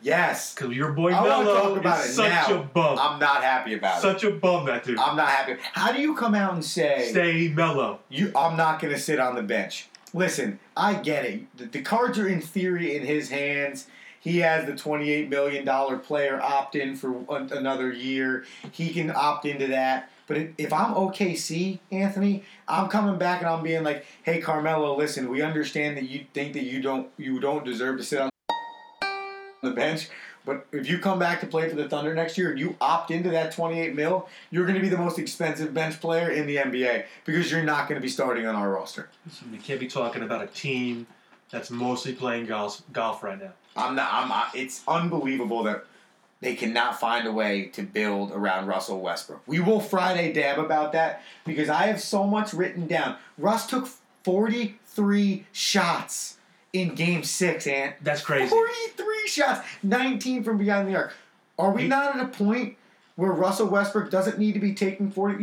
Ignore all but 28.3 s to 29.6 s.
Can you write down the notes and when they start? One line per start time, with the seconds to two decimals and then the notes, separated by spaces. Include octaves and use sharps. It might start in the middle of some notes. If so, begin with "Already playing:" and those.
28.49 A#5
29.02 G4